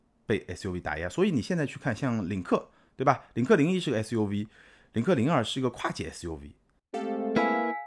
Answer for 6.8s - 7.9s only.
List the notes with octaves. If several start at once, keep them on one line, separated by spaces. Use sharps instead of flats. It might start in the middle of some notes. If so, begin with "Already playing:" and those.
G#3 A3 C4 G4 A4 F5
A#3 E4 B4 F5 G#5 E6 B6